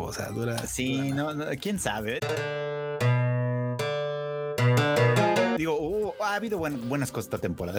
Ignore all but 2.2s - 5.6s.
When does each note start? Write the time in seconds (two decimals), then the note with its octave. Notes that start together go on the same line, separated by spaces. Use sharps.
2.22 D3
2.29 D#3
2.37 D3
3.01 B2
3.79 D3
4.58 B2
4.77 D3
4.96 B2 D#3
5.16 F3 G#3
5.36 F#3 A#3